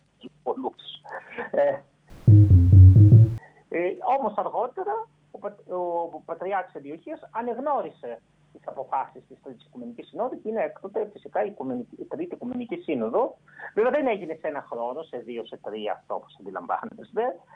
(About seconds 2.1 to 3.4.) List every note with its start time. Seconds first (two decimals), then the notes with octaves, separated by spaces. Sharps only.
2.28 G#2
2.50 F2
2.73 F#2
2.96 G#2
3.12 A2